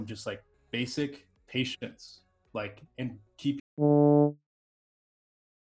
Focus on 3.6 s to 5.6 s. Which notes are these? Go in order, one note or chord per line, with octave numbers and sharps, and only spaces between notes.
D3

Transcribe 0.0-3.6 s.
just like basic patience, like and keep